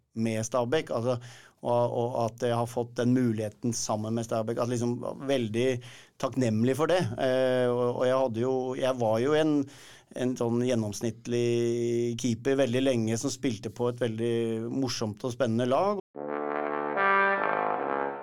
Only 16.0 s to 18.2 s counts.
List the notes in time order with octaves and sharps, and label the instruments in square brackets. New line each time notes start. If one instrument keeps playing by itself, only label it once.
[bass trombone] D2
G3
G#1
C#2